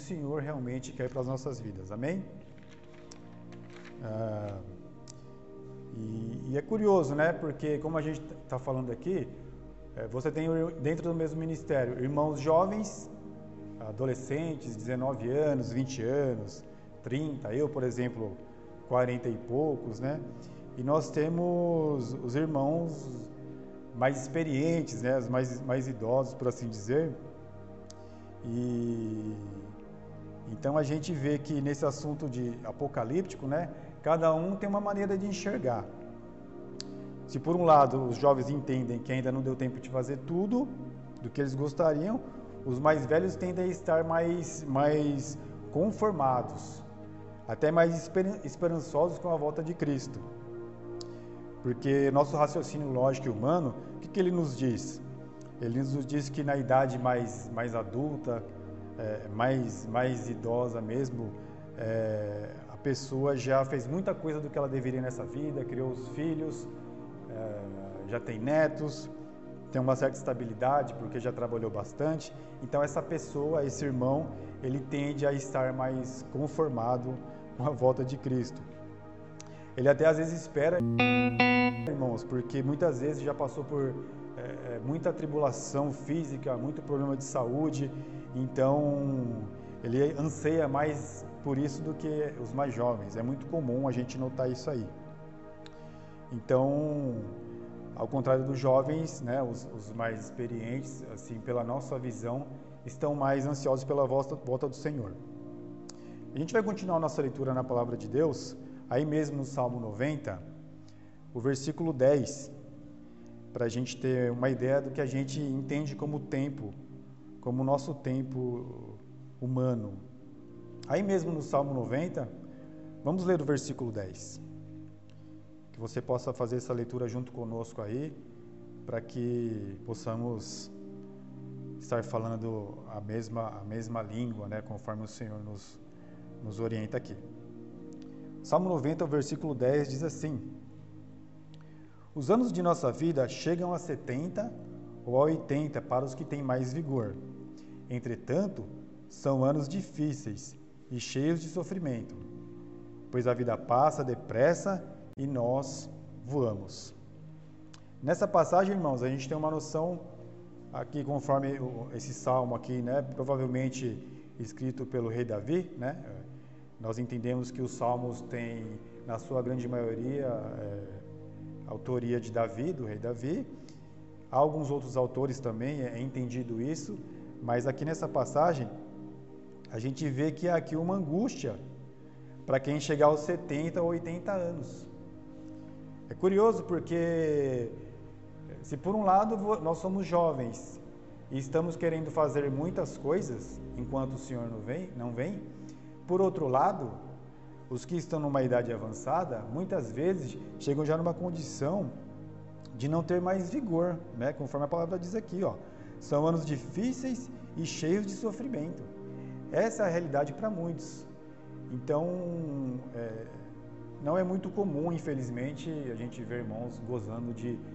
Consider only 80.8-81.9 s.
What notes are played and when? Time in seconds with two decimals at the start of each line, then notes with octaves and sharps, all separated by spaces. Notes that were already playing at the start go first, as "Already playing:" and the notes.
Already playing: A#2
81.00 B3
81.40 B3